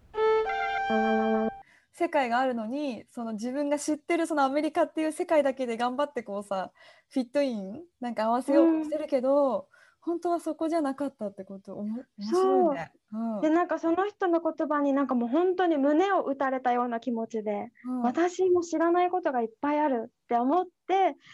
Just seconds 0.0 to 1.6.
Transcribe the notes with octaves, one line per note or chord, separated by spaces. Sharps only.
A4
F5 G5
A3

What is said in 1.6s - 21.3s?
世界があるのにその自分が知ってるそのアメリカっていう世界だけで頑張ってこうさフィットインなんか合わせようとしてるけど、本当はそこじゃなかったってこと面白いね。う。ん。でなんかその人の言葉になんかもう本当に胸を打たれたような気持ちで、うん。私も知らないことがいっぱいあるって思って